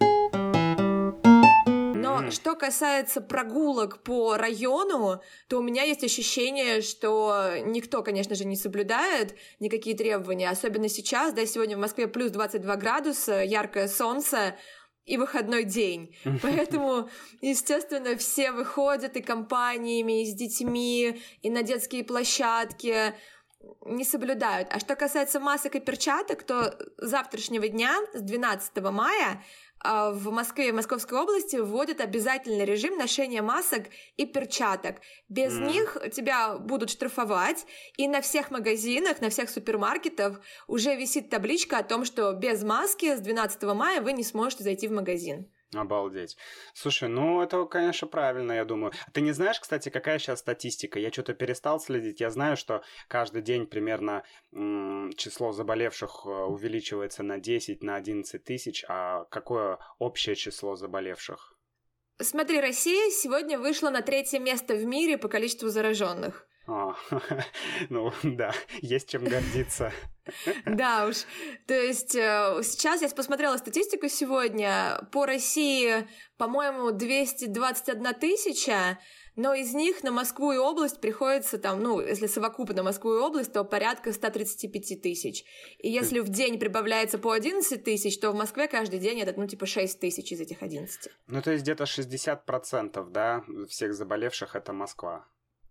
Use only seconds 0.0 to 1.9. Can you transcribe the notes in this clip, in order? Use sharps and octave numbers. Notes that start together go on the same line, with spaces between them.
G#4
G3
E3
G3
A#3
A5
B3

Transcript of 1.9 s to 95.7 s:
Но что касается прогулок по району, то у меня есть ощущение, что никто, конечно же, не соблюдает никакие требования. Особенно сейчас, да, сегодня в Москве плюс 22 градуса, яркое солнце, и выходной день. Поэтому, естественно, все выходят и компаниями, и с детьми, и на детские площадки не соблюдают. А что касается масок и перчаток, то с завтрашнего дня, с 12 мая, а, в Москве и Московской области вводят обязательный режим ношения масок и перчаток. Без mm. них тебя будут штрафовать, и на всех магазинах, на всех супермаркетах уже висит табличка о том, что без маски с 12 мая вы не сможете зайти в магазин. Обалдеть. Слушай, ну это, конечно, правильно, я думаю. Ты не знаешь, кстати, какая сейчас статистика? Я что-то перестал следить. Я знаю, что каждый день примерно число заболевших э, увеличивается на 10, на 11 тысяч. А какое общее число заболевших? Смотри, Россия сегодня вышла на третье место в мире по количеству зараженных. А, ну да, есть чем гордиться. Да уж. То есть э, сейчас я посмотрела статистику сегодня. По России, по-моему, 221 тысяча, но из них на Москву и область приходится там, ну, если совокупно Москву и область, то порядка 135 тысяч. И если в день прибавляется по 11 тысяч, то в Москве каждый день это, ну, типа 6 тысяч из этих 11. Ну, то есть где-то 60%, да, всех заболевших это Москва.